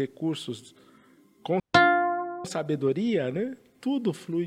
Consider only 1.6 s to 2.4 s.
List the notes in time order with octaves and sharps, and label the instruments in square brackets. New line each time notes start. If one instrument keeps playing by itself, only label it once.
[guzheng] F4